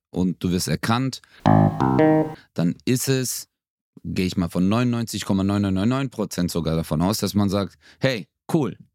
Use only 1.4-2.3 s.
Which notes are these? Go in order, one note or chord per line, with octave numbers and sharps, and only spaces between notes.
G#1
C2
D#3